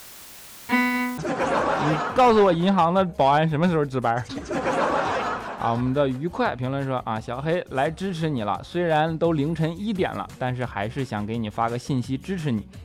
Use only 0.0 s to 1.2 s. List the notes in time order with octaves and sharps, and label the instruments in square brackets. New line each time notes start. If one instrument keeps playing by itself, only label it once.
[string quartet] B3